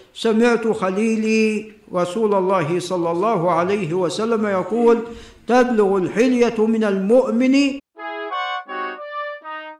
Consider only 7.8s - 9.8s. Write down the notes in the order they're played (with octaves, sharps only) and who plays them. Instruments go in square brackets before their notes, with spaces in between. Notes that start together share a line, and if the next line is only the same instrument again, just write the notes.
[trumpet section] E4 G#4
C5 D5 F#5 C#6
G#3 C4 D#4 F#4 G4 C#5
D5
D#4